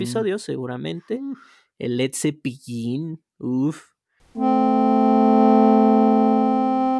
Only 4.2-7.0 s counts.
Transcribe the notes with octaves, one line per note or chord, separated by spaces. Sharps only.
A3 C4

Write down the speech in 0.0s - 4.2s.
episodios, seguramente. El Led Zeppelin, uff.